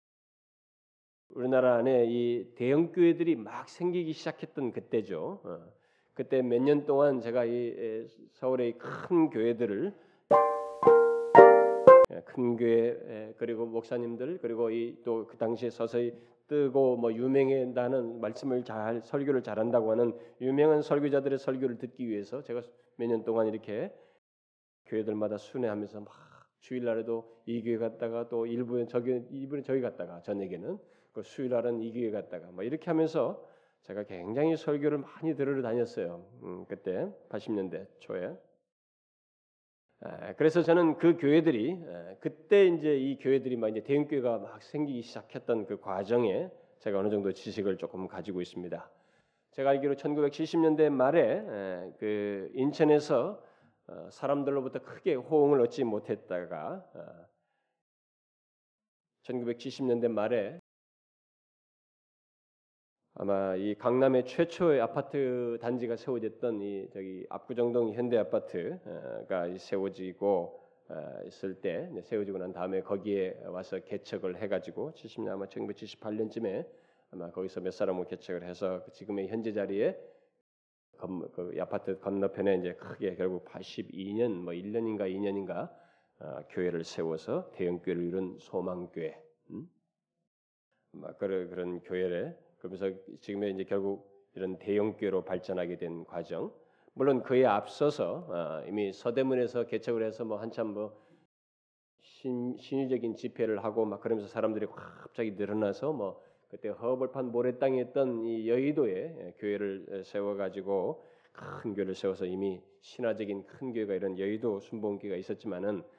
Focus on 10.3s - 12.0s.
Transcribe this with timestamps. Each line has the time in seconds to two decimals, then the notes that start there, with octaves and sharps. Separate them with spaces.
10.31 A#4 D5 G5 C6
10.83 A#4 G5 C6
11.35 G4 A#4 D5 F5 A#5
11.87 C5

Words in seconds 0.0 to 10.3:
우리나라 안에 이 대형 교회들이 막 생기기 시작했던 그때죠. 어, 그때 몇 년 동안 제가 이 서울의 큰 교회들을